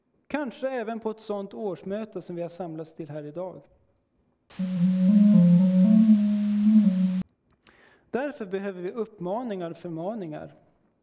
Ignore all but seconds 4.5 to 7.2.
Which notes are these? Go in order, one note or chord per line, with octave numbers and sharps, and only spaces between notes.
F#3
F3
F#3
G#3
F3
F#3
A3
A3
G#3
A3
G#3
F#3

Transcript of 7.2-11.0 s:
Därför behöver vi uppmaningar och förmaningar.